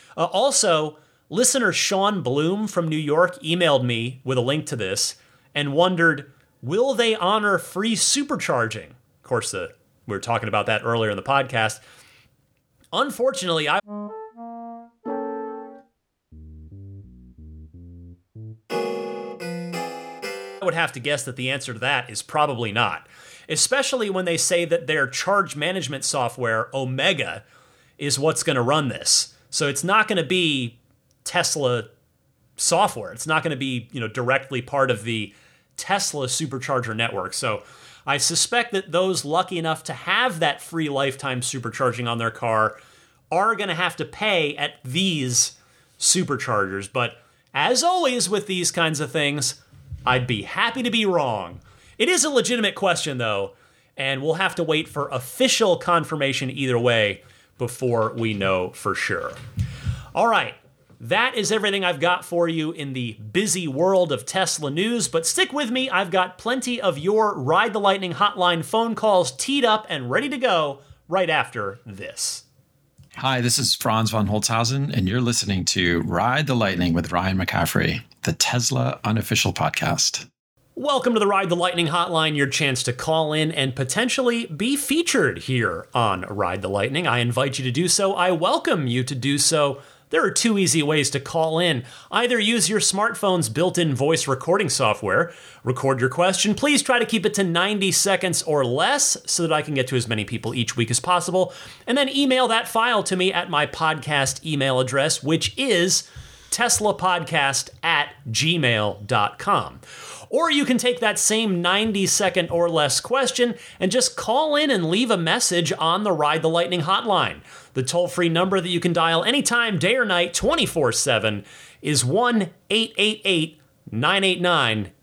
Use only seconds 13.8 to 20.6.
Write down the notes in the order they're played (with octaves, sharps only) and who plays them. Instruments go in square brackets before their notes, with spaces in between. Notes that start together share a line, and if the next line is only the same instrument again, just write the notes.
[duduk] G#3
A4
A#3
[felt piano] A#3 C#4 G5 [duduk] A4
[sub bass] D#2
G2
B1
D#2
F2
A2
[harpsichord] D3 E3 F#3 G#3 A#3 B3
F3 B4
E3 C4 F4 G#4 D5
G3 G4 A4 B4 C5 F5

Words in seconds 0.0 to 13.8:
Uh, also, listener Sean Bloom from New York emailed me with a link to this and wondered will they honor free supercharging? Of course, the, we were talking about that earlier in the podcast. Unfortunately, I